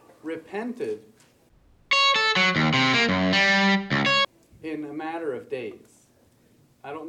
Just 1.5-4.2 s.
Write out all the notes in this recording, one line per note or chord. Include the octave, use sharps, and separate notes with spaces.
C#5
A4
F#3
D#2
C3
A#3
F#2
G3
C#2
C#5